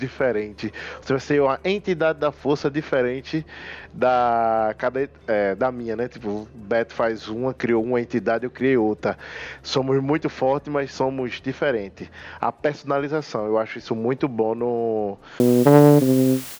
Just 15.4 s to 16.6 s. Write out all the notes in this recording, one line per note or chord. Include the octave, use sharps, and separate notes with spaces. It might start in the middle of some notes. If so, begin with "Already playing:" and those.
Already playing: B2
D3
C3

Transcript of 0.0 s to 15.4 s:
diferente. Você vai ser uma entidade da força diferente da cada é, da minha, né? Tipo, Beto faz uma, criou uma entidade, eu criei outra. Somos muito fortes, mas somos diferentes. A personalização, eu acho isso muito bom no